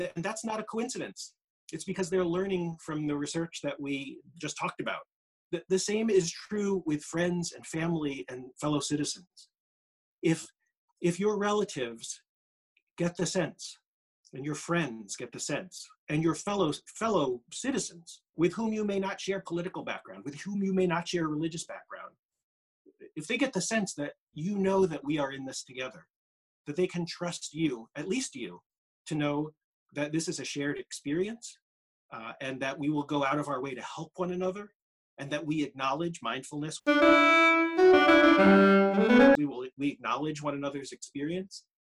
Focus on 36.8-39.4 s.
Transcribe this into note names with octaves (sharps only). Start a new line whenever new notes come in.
D4
E4
F#4
D4
E4
D4
G3
G3
A3
B3
C#4